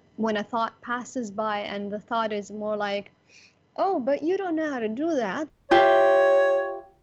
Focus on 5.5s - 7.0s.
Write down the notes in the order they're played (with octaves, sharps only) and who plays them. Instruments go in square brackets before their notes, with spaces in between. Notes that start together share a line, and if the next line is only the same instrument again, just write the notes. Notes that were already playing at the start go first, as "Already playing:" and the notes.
[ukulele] F4 G4 E5 [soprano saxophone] C#5